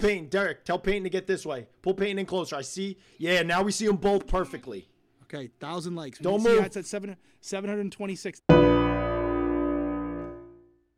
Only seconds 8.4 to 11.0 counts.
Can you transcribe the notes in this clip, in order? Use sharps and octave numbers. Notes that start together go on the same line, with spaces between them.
A#1 B4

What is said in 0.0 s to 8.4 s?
Peyton, Derek, tell Peyton to get this way. Pull Peyton in closer. I see. Yeah, now we see them both perfectly. Okay, thousand likes. Don't move. That's at seven seven hundred twenty-six.